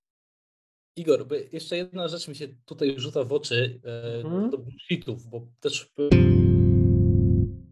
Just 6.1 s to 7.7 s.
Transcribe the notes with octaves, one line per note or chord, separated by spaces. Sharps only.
D1 G2 C3 F3